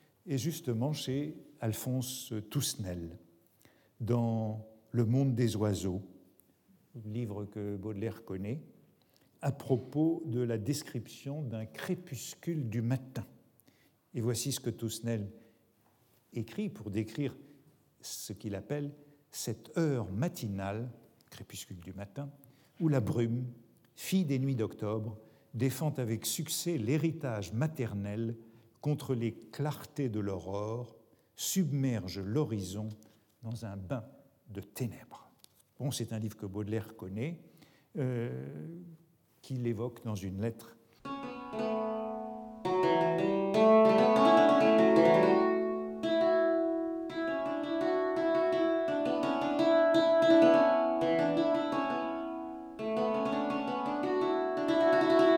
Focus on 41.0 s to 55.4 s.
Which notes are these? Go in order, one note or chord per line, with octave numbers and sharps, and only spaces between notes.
C#4
B3
A3
B3
F#3
E3
F#3
G3
A3
G3 A3
B3
C#4
E4
D4
C#4
A3
F#3
E3
F#3
G3
F#4
E4
F#4
E4
C#4
D4
E4
F#4
E4
F#4
E4
D4
B3
C#4
D4
E4
E4
E4
D4
B3
C#4
E3
D4
E4
E4
C#4
B3
A3
B3
C#4
C#4
D4
C#4
B3
D4
F#4
E4
D4
E4
F#4
F#4
E4
F#4
E4